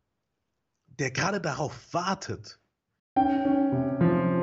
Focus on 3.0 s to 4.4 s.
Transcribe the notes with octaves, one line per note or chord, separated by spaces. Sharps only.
C#4 G5
C#4
C3
F3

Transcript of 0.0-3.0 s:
der gerade darauf wartet,